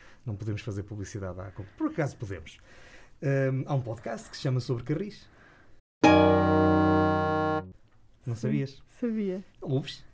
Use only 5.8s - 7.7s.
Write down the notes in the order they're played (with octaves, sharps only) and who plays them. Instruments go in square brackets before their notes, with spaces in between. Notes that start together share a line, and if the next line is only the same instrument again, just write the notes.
[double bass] F#2 [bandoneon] D#3 [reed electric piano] D#4 [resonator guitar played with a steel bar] A#4 D5 G#5